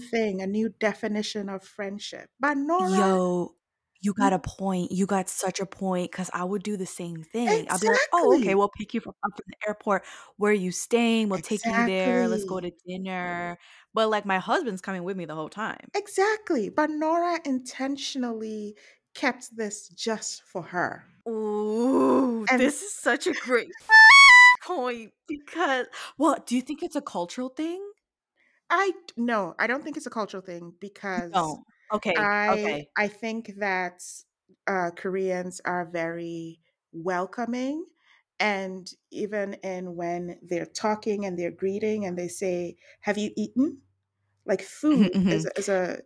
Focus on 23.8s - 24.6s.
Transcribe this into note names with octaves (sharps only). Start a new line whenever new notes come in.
A5
C#6
B5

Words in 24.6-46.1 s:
point because well, do you think it's a cultural thing? I no, I don't think it's a cultural thing because No. Okay, I okay. I think that uh, Koreans are very welcoming, and even in when they're talking and they're greeting and they say, "Have you eaten?" Like Mhm, food is mhm. a, is a